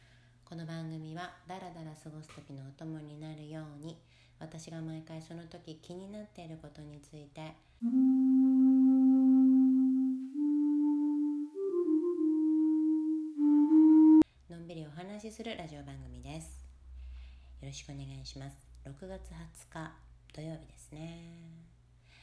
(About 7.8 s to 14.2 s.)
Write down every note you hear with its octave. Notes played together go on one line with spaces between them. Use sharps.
A#3
C4
D4
G4
F4
D#4
F4
D#4
D4
D#4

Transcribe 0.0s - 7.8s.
この番組はダラダラ過ごす時のお供になるように私が毎回その時気になっていることについて